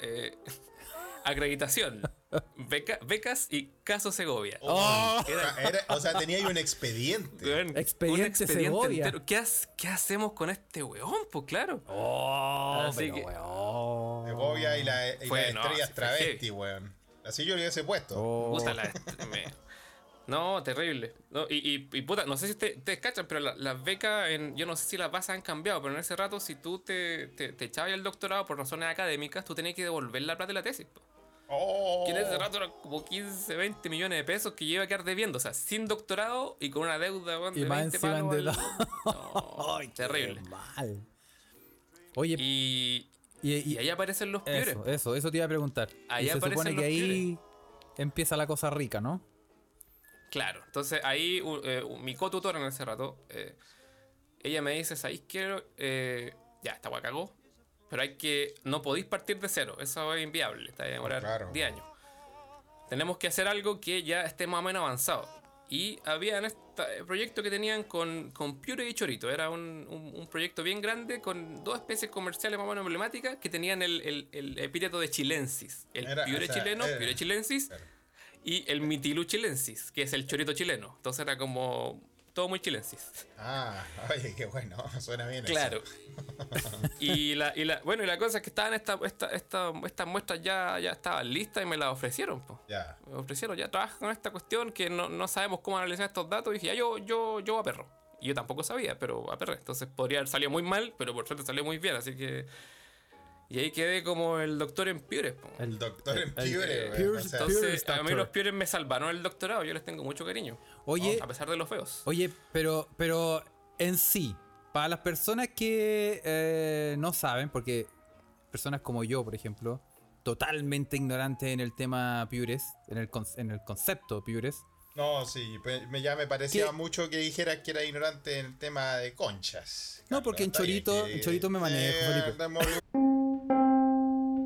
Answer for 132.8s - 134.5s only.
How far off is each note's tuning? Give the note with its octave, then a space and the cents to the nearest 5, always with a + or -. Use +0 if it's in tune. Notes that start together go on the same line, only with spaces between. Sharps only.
C4 +45
C4 +20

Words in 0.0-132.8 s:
eh, acreditación, beca- becas y caso Segovia. Oh, era- o sea, tenía ahí un expediente. Weón, Expediente Segovia. entero. ¿Qué, has- qué hacemos con este weón? Pues claro. Oh, Así pero que- weón. Segovia y, la, y Fue, las no, estrellas travesti, weón. Así yo le hubiese puesto. Oh. Puta la. me- No, terrible. No, y, y, y puta, no sé si ustedes ustedes cachan, pero la- las becas, en, yo no sé si las bases han cambiado, pero en ese rato, si tú te, te, te echabas el doctorado por razones académicas, tú tenías que devolver la plata de la tesis. po. Oh. Que en ese rato eran como 15, 20 millones de pesos que yo iba a quedar debiendo. O sea, sin doctorado y con una deuda Y de más 20 encima palos. endeudado. al- No, Ay, qué terrible. mal. Oye, Y, y, y y- ahí aparecen los eso, eso, eso te iba a preguntar. Ahí y se aparecen supone los que ahí empieza la cosa rica, ¿no? Claro, entonces ahí u- eh, u- mi co-tutora en ese rato, eh, ella me dice, ¿sabéis qué? Eh, ya, esta weá cagó, pero hay que, no podéis partir de cero, eso es inviable, está a demorar Claro. 10 años. Tenemos que hacer algo que ya esté más o menos avanzado. Y había en este proyecto que tenían con, con Pure y Chorito, era un, un- un proyecto bien grande con dos especies comerciales más o menos emblemáticas que tenían el, el, el epíteto de chilensis. El Era- Pure o sea, chileno, era- Pure chilensis, Claro. Y el Mitilu chilensis, que es el chorito chileno. Entonces era como todo muy chilensis. Ah, oye, qué bueno. Suena bien. eso. Claro. y, la, y la, bueno, y la cosa es que estaban esta, esta, esta- estas muestras ya, ya estaban listas y me las ofrecieron. po. Ya. Me ofrecieron, ya trabaja con esta cuestión que no, no sabemos cómo analizar estos datos. Y dije, ya yo, yo, yo a perro. Y yo tampoco sabía, pero a perro. Entonces podría haber salido muy mal, pero por suerte salió muy bien. Así que. Y ahí quedé como el doctor en Piures. po. El doctor en el- Piure, el- weón, Pure- o sea, Pure- Entonces, a mí los Piures me salvaron el doctorado. Yo les tengo mucho cariño. Oye, A pesar de los feos. Oye, pero, pero en sí, para las personas que eh, no saben, porque personas como yo, por ejemplo, totalmente ignorantes en el tema Pures, en el, con- en el concepto Pures, No, sí, me, ya me parecía ¿Qué? mucho que dijeras que era ignorante en el tema de conchas. No, porque en Chorito- en Chorito me manejo, Eh, Felipe.